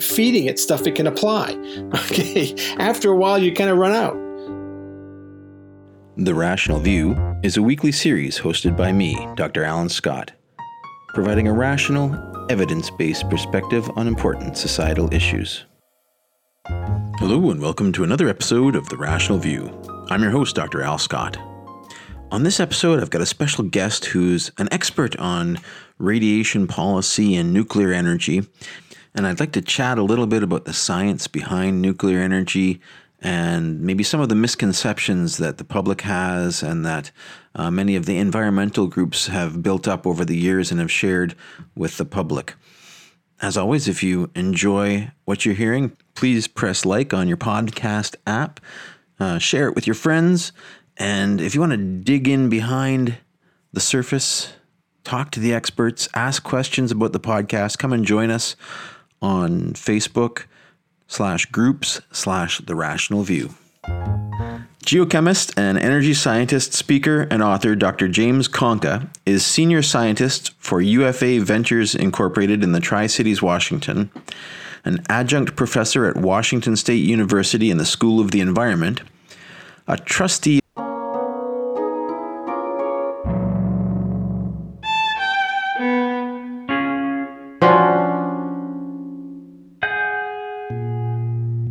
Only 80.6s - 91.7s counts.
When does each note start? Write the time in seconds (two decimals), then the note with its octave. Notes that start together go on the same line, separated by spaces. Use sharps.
80.77 A#3 C#4
81.14 B3
81.75 D#4 G#4 G#5
82.09 E4
82.47 C#4 F4 A#4 D6
82.79 G#4 C#5
83.24 C#2 A#2 E3 F#3
84.84 A5
85.18 G5
85.77 B3
86.69 C#4 F4 G#4
87.62 F3 C#4 D4 F#4
89.83 G#4 F#5 G6
90.70 A#2